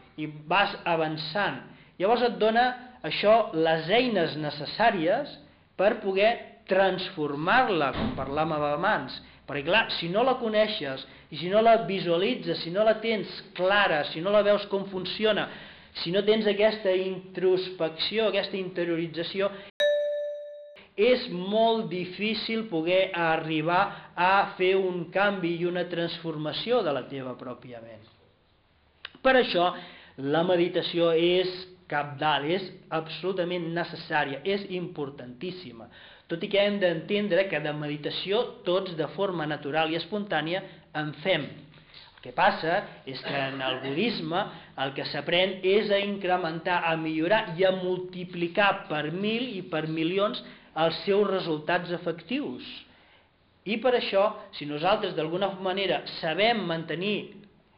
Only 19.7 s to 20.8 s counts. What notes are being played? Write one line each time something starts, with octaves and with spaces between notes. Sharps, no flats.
D5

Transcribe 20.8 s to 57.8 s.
és molt difícil poder arribar a fer un canvi i una transformació de la teva pròpia ment. Per això la meditació és capdalt, és absolutament necessària, és importantíssima. Tot i que hem d'entendre que de meditació tots de forma natural i espontània en fem. El que passa és que en el budisme el que s'aprèn és a incrementar, a millorar i a multiplicar per mil i per milions els seus resultats efectius. I per això, si nosaltres d'alguna manera sabem mantenir